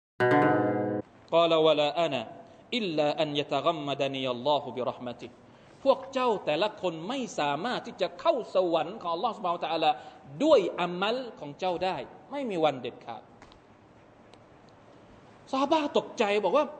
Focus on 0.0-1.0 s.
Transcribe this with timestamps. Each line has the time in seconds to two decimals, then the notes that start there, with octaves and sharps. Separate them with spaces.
0.20 B2
0.31 D3
0.42 G#2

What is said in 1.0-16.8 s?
กล่าววะลาอานะอิลลาอันยะตะกัมมดนียัลลอฮุพวกเจ้าแต่ละคนไม่สามารถที่จะเข้าสวรรค์ของลอสบาวตาลาด้วยอามัลของเจ้าได้ไม่มีวันเด็ดขาดซาบาตกใจบอกว่า